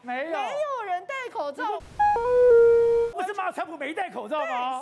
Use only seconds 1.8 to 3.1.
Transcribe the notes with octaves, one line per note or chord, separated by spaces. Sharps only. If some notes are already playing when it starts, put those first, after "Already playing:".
G#5
A#4
B4
A#4